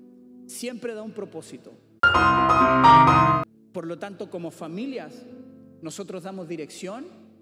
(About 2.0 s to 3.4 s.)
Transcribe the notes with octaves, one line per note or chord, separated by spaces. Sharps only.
F6
C2 C6 D#6
C2
C6 D#6
C3
D#3 A#5 D6
C2 C6 D#6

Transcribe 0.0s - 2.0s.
siempre da un propósito.